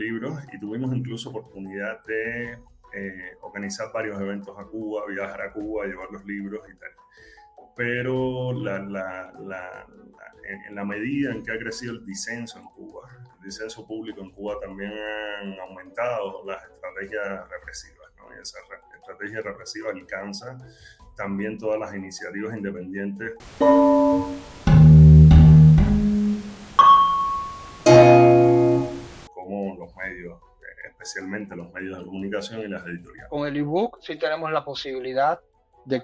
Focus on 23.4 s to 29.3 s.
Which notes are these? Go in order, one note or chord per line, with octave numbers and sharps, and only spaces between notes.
C#4 A#4 D5 A5 B5
D#2
D#2
G#3
C#6
B2 C#4 F4 D#5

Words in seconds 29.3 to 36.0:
como los medios especialmente los medios de comunicación y las editoriales. Con el ebook sí tenemos la posibilidad de